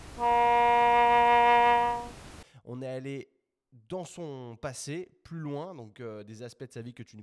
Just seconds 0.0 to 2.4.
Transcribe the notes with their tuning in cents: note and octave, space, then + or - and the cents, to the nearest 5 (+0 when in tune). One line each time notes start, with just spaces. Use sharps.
A#3 +40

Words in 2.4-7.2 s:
On est allé dans son passé, plus loin, donc euh, des aspects de sa vie que tu ne